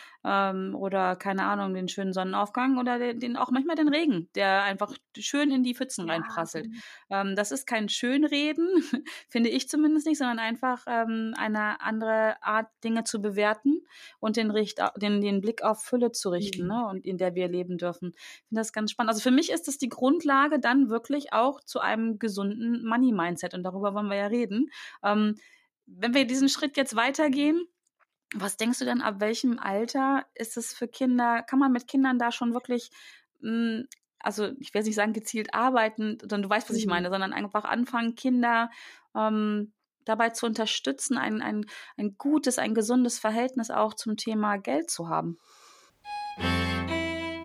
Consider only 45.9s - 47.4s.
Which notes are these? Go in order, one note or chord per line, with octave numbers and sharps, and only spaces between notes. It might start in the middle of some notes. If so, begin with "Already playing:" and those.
G#5
F2 G3 C4 A4 C#6
E4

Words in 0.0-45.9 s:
Ähm, oder keine Ahnung, den schönen Sonnenaufgang oder den, den auch manchmal den Regen, der einfach schön in die Pfützen ja. reinprasselt. Ähm, das ist kein Schönreden, finde ich zumindest nicht, sondern einfach ähm, eine andere Art, Dinge zu bewerten und den, Richt, den, den Blick auf Fülle zu richten, mhm. ne, und in der wir leben dürfen finde das ganz spannend. Also für mich ist das die Grundlage dann wirklich auch zu einem gesunden Money-Mindset und darüber wollen wir ja reden. Ähm, wenn wir diesen Schritt jetzt weitergehen, was denkst du denn, ab welchem Alter ist es für Kinder, kann man mit Kindern da schon wirklich, mh, hm, also ich will nicht sagen gezielt arbeiten, sondern du weißt, was ich mhm. meine, sondern einfach anfangen, Kinder ähm, dabei zu unterstützen, ein, ein, ein gutes, ein gesundes Verhältnis auch zum Thema Geld zu haben?